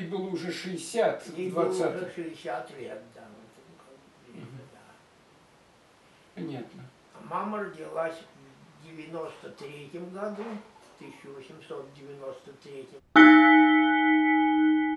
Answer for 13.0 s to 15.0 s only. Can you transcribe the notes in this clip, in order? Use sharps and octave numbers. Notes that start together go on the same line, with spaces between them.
D#4 G#5 F#6 B6 C#7 G7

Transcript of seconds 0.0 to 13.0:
было уже 60 в Ей было 20 уже 60 лет, да. ну, бы, да. Понятно. А мама родилась в 93 году, в 1893